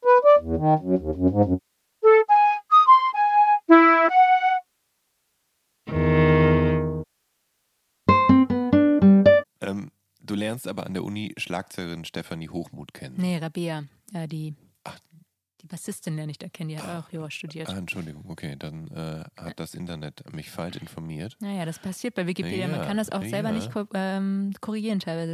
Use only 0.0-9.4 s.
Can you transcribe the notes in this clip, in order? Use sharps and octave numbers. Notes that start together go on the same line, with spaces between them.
B4
D5
E2
D#3
F#2
D#2
F#2
G#2
F#2
A4
G#5
D#6
C6
G#5
E4
F#5
E2 D#3
C5
C4
B3
D4
G3
D5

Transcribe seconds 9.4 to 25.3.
ähm, du lernst aber an der Uni Schlagzeugerin Stefanie Hochmut kennen. nee, Rabea, ja, die, Ach. Die Bassistin lerne ich da kennen, die hat auch Jura studiert. Ah, Entschuldigung, okay, dann äh, hat das Internet mich falsch informiert. Naja, das passiert bei Wikipedia. Man Ja, kann das auch selber ja. nicht ko ähm, korrigieren teilweise.